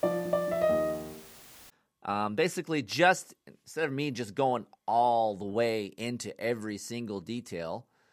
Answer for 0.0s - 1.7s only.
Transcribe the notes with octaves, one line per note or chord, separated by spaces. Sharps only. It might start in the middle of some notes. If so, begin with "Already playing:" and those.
F3 D5
F3
D5
F3 E5
D#5
D#2